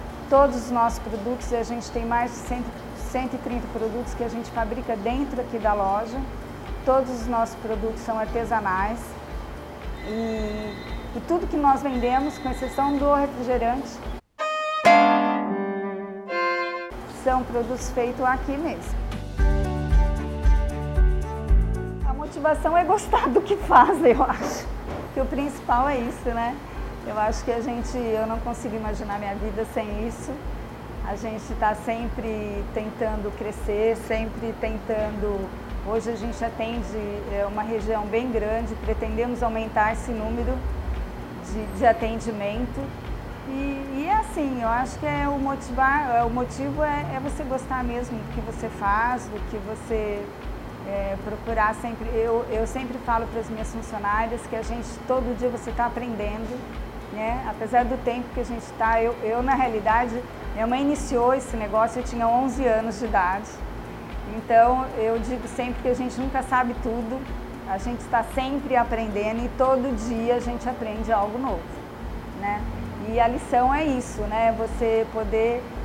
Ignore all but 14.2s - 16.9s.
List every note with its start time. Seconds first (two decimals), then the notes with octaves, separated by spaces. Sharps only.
14.40 D#5
14.85 G#3 B3 C#4 D4 F5
15.45 G3
16.29 F4 C5